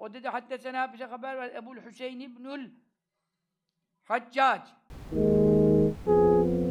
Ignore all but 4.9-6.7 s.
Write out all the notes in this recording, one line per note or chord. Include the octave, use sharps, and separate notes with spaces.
D#2 D#3 G#3
F2 F3 B3 G#4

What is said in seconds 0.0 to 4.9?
O dedi haddesena bize haber verdi. Ebul Hüseyin İbnül Haccac.